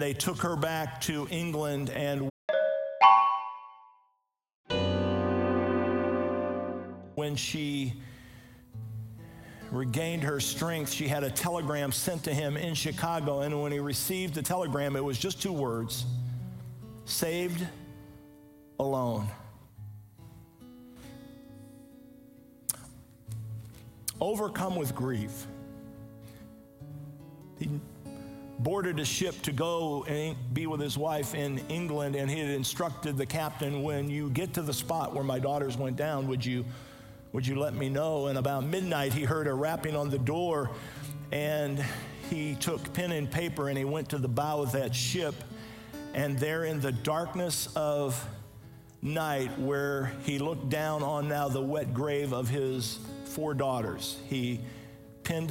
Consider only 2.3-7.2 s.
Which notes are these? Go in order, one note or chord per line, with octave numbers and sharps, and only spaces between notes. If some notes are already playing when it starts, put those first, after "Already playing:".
C#5 D#5
G5 A5 B5 C#6
F#2 B3 C4 D4 F4 G4 B4 B5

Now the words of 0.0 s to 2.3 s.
they took her back to England. And